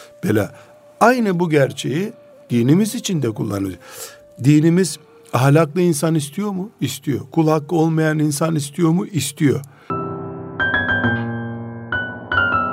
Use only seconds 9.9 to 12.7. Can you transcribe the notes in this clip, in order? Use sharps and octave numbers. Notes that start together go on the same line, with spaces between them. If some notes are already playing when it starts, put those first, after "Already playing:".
Already playing: C3 E3 E6
G6
G#6
G6
A#2 G6
F#6
F#6
F6
E6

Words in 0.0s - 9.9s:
bela. Aynı bu gerçeği dinimiz için de kullanıyoruz. Dinimiz ahlaklı insan istiyor mu? İstiyor. Kul hakkı olmayan insan istiyor mu? İstiyor.